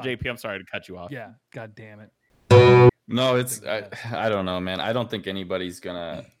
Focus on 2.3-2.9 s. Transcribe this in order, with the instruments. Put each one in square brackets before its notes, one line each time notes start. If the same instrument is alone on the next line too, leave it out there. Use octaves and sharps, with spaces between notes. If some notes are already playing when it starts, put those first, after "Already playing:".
[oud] B2